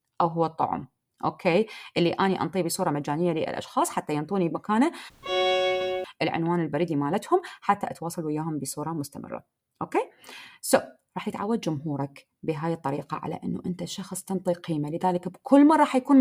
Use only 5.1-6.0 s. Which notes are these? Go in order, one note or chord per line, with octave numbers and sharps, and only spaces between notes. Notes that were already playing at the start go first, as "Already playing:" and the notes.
F#4 C#5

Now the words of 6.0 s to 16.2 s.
العنوان البريدي مالتهم حتى أتواصل وياهم بصورة مستمرة. okay؟ so, so, راح يتعود جمهورك بهاي الطريقة على أنه أنت شخص تنطي قيمة لذلك بكل مرة حيكون